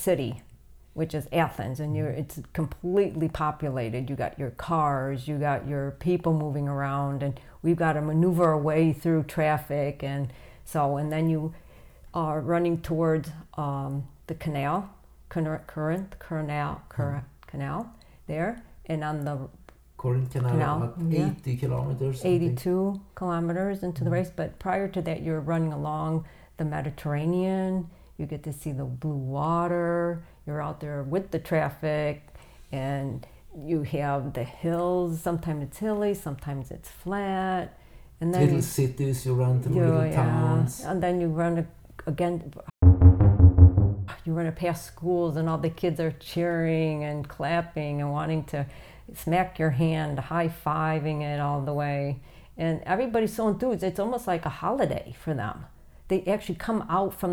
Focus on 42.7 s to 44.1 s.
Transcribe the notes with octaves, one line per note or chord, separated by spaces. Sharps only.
F#2
F#2
G#2
F#2
F#2
G#2